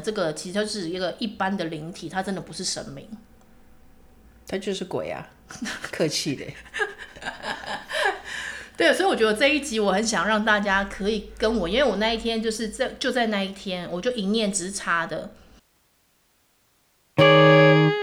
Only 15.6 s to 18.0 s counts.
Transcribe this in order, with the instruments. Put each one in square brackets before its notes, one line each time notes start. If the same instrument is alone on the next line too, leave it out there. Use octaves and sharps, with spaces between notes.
[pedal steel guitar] D#3 D5 [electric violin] G#4 [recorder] C#5